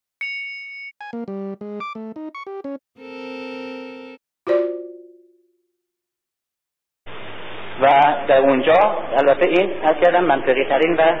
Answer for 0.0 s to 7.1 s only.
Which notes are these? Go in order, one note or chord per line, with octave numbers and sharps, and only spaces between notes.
C#7 F7
G#5
A#3
G3
G#3
D6
A3
D#4
C#6
G4
C#4
C4 A4 A#4
F4 F#4 C5 D5